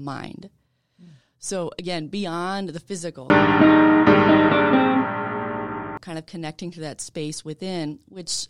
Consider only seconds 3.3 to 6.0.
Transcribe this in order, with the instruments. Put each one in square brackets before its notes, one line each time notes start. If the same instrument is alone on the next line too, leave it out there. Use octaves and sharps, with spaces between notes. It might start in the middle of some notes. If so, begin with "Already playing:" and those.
Already playing: [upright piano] A#1 G#2 D#3 G3 [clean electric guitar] D4
[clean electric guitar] D#4
[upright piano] A#1 G#2 D#3 G3
[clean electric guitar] D#4
D4
C4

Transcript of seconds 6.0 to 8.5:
kind of connecting to that space within, which